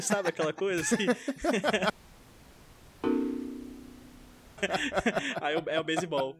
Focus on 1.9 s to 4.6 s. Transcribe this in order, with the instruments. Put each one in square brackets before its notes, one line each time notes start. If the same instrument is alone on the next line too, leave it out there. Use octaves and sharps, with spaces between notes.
[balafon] B3 C#4 D#4 F#4 A4 A#4